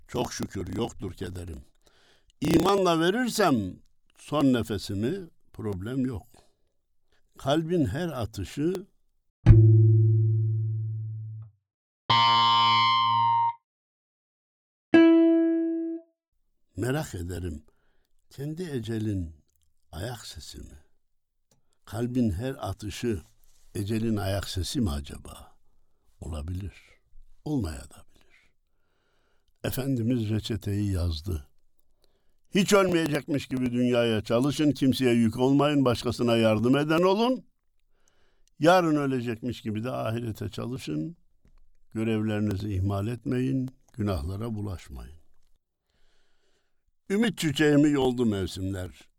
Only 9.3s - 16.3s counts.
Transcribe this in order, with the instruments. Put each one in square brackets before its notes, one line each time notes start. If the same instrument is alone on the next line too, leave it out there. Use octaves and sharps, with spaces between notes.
[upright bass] A2 F4
[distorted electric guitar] A#5 C6
[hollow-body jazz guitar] E4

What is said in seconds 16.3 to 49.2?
merak ederim. Kendi ecelin ayak sesi mi? Kalbin her atışı ecelin ayak sesi mi acaba? Olabilir. Olmaya da bilir. Efendimiz reçeteyi yazdı. Hiç ölmeyecekmiş gibi dünyaya çalışın, kimseye yük olmayın, başkasına yardım eden olun. Yarın ölecekmiş gibi de ahirete çalışın. Görevlerinizi ihmal etmeyin, günahlara bulaşmayın. Ümit çiçeğimi yoldu mevsimler.